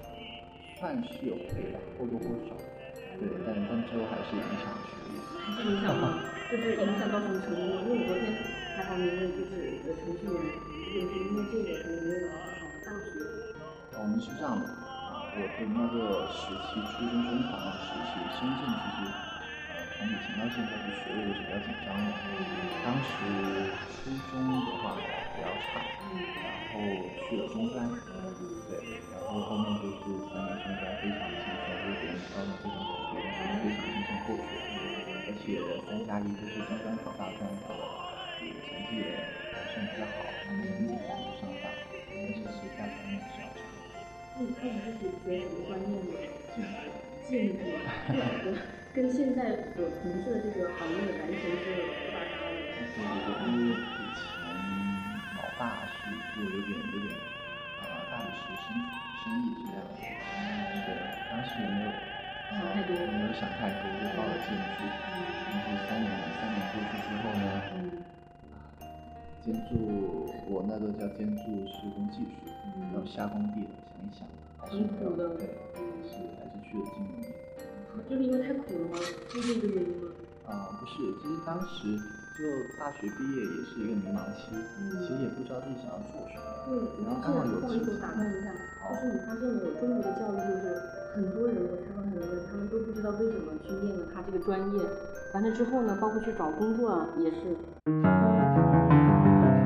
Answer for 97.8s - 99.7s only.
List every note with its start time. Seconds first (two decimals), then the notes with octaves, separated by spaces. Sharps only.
97.86 D#3
98.04 F#2
98.21 A3
98.38 C#3
98.56 E2
98.73 E2
98.90 D3
99.08 G2
99.25 G2
99.42 C3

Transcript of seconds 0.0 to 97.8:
算是有陪吧，或多或少。对，但但最后还是影响学业。是影响吗？就是影响到什么程度？因为我昨天采访一位就是呃程序员，就是因为这个可能没有考上大学。我们是这样的啊，我的那个时期，初中中考那个时期，深圳从以前到现在的学业都是比较紧张的。当时初中的话比较差，然后去了中专，对，然后后面就是三年中专非常轻松，就是别人高中非常苦，非常轻松过去了，而且三加一就是中专考大专考，这个成绩也还算比较好，很简单就上了大，但是其他方面是要差。那你开始是学什么专业的？就是建筑、和跟现在所从事的这个行业完全是不搭嘎的。就是因为以前老大是做有点有点啊大理石生生意之类的，对，当时也没有想太多没有想太多，就报了建筑，然后三年三年过去之后呢，嗯建筑我那个叫建筑施工技术，然后下工地了，想一想还是对，是还是去了金融业。就是因为太苦了吗？是这个原因吗？啊，不是，其实当时就大学毕业也是一个迷茫期，其实也不知道自己想要做什么。对，然后刚好有不好意思，我打断一下，就是你发现没有，中国的教育就是很多人，我采访很多人，他们都不知道为什么去念了他这个专业，完了之后呢，包括去找工作也是。